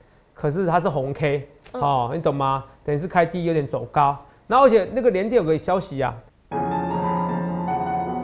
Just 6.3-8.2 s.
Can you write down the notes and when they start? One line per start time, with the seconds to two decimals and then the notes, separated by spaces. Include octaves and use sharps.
6.51 E2 C#3 F3 G#5
6.71 A5
6.90 E2 C#3 F3 A#5
7.04 B5
7.16 A#5
7.29 E2 C#3 F3 A5
7.67 E2 C#3 F3 F#5
7.86 F#5
8.06 F#3 B3